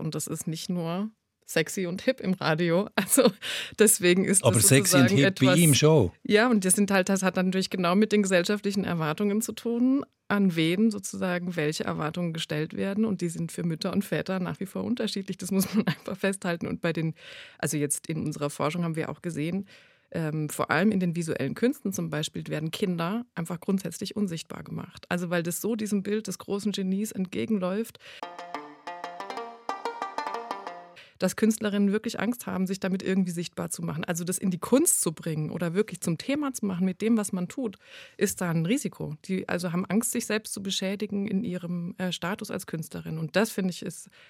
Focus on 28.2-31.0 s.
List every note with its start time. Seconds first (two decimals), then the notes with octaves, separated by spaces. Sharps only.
28.23 F3
28.39 F3
28.54 D3
28.87 F3
29.04 F3
29.20 G3
29.30 C4
29.37 A#3
29.69 G4
29.85 A#4
30.02 G4
30.18 D4
30.27 G3
30.34 A#3
30.51 G3
30.67 F3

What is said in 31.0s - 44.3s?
dass Künstlerinnen wirklich Angst haben, sich damit irgendwie sichtbar zu machen. Also das in die Kunst zu bringen oder wirklich zum Thema zu machen mit dem, was man tut, ist da ein Risiko. Die also haben Angst, sich selbst zu beschädigen in ihrem äh, Status als Künstlerin. Und das finde ich ist